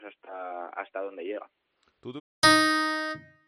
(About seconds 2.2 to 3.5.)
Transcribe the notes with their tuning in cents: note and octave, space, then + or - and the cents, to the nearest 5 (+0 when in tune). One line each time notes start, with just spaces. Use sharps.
D#4 +0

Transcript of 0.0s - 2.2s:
hasta, hasta dónde llega. ¿Tú te